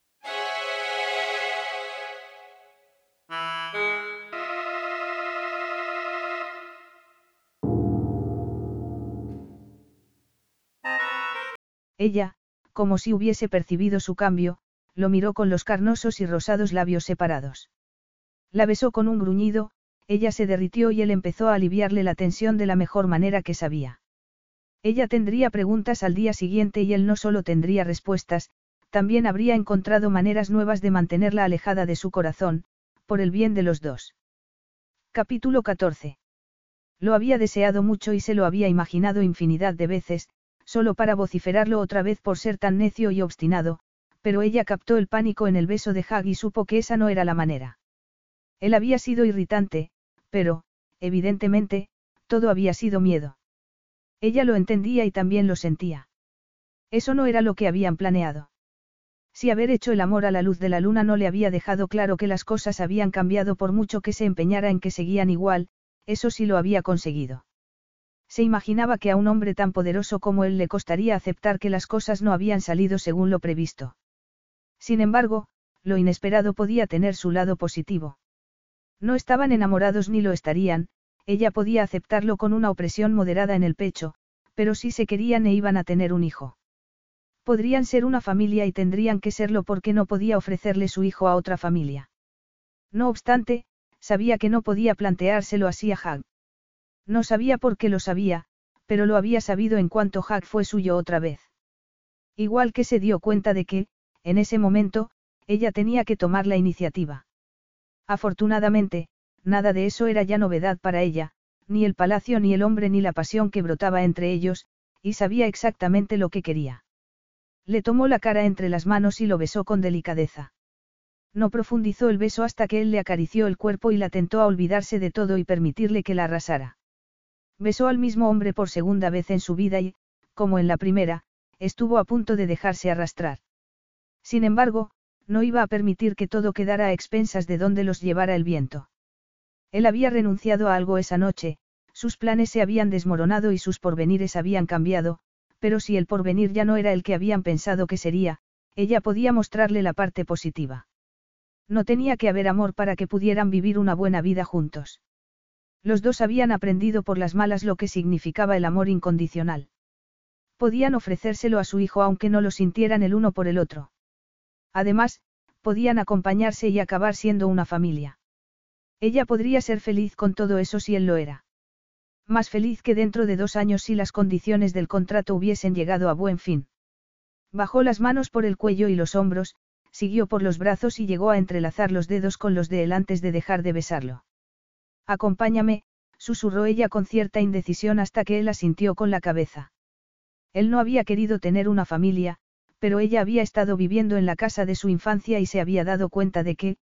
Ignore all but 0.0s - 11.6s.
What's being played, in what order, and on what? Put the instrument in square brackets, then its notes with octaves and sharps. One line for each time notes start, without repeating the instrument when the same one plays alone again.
[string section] G#4 C5 C#5 E5 F#5 G#5
[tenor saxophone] E3
G#3
[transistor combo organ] F4 D#5 E5
[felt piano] D#1 C#2 G2 C#3
[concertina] C4 D#5 A5 A#5
B4 A#5 C#6 E6
A#4 C5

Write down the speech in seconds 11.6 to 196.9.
Ella, como si hubiese percibido su cambio, lo miró con los carnosos y rosados labios separados. La besó con un gruñido, ella se derritió y él empezó a aliviarle la tensión de la mejor manera que sabía. Ella tendría preguntas al día siguiente y él no solo tendría respuestas, también habría encontrado maneras nuevas de mantenerla alejada de su corazón, por el bien de los dos. Capítulo 14. Lo había deseado mucho y se lo había imaginado infinidad de veces, solo para vociferarlo otra vez por ser tan necio y obstinado, pero ella captó el pánico en el beso de Hag y supo que esa no era la manera. Él había sido irritante, pero, evidentemente, todo había sido miedo. Ella lo entendía y también lo sentía. Eso no era lo que habían planeado. Si haber hecho el amor a la luz de la luna no le había dejado claro que las cosas habían cambiado por mucho que se empeñara en que seguían igual, eso sí lo había conseguido. Se imaginaba que a un hombre tan poderoso como él le costaría aceptar que las cosas no habían salido según lo previsto. Sin embargo, lo inesperado podía tener su lado positivo. No estaban enamorados ni lo estarían, ella podía aceptarlo con una opresión moderada en el pecho, pero sí se querían e iban a tener un hijo. Podrían ser una familia y tendrían que serlo porque no podía ofrecerle su hijo a otra familia. No obstante, sabía que no podía planteárselo así a Hag. No sabía por qué lo sabía, pero lo había sabido en cuanto Jack fue suyo otra vez. Igual que se dio cuenta de que, en ese momento, ella tenía que tomar la iniciativa. Afortunadamente, nada de eso era ya novedad para ella, ni el palacio ni el hombre ni la pasión que brotaba entre ellos, y sabía exactamente lo que quería. Le tomó la cara entre las manos y lo besó con delicadeza. No profundizó el beso hasta que él le acarició el cuerpo y la tentó a olvidarse de todo y permitirle que la arrasara. Besó al mismo hombre por segunda vez en su vida y, como en la primera, estuvo a punto de dejarse arrastrar. Sin embargo, no iba a permitir que todo quedara a expensas de donde los llevara el viento. Él había renunciado a algo esa noche, sus planes se habían desmoronado y sus porvenires habían cambiado, pero si el porvenir ya no era el que habían pensado que sería, ella podía mostrarle la parte positiva. No tenía que haber amor para que pudieran vivir una buena vida juntos. Los dos habían aprendido por las malas lo que significaba el amor incondicional. Podían ofrecérselo a su hijo aunque no lo sintieran el uno por el otro. Además, podían acompañarse y acabar siendo una familia. Ella podría ser feliz con todo eso si él lo era. Más feliz que dentro de dos años si las condiciones del contrato hubiesen llegado a buen fin. Bajó las manos por el cuello y los hombros, siguió por los brazos y llegó a entrelazar los dedos con los de él antes de dejar de besarlo. Acompáñame, susurró ella con cierta indecisión hasta que él asintió con la cabeza. Él no había querido tener una familia, pero ella había estado viviendo en la casa de su infancia y se había dado cuenta de que,